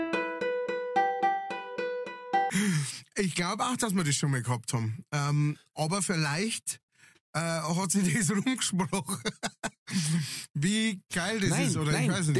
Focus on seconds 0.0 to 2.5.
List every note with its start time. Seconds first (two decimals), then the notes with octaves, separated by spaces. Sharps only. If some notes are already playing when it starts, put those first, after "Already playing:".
Already playing: E4
0.13 B4
0.41 B4
0.68 B4
0.96 G4
1.23 G4
1.50 B4
1.78 B4
2.06 B4
2.33 G4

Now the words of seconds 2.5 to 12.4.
Ich glaube auch, dass wir das schon mal gehabt haben. Ähm, aber vielleicht äh, hat sich das rumgesprochen. Wie geil das nein, ist, oder nein, ich weiß nicht.